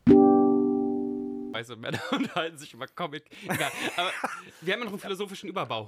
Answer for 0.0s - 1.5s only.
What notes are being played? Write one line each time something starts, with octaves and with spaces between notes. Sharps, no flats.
B3 D4 G4